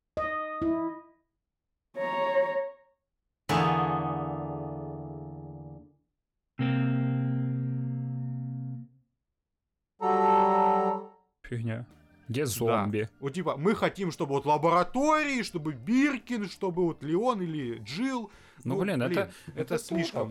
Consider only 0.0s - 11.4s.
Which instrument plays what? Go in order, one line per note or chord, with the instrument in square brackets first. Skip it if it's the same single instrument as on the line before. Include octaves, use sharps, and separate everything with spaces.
[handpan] D#5
E4
[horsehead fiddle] C#5 A#5
[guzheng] E2 D3 A3 A#3 G#4 F#5
[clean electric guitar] C3 A#3 C4
[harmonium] F#3 G3 A4 A#5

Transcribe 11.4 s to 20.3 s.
фигня. Где зомби? Да. Вот типа, мы хотим, чтобы вот лаборатории, чтобы Биркин, чтобы вот Леон или Джил. Ну, ну блин, блин, это, это, это слишком.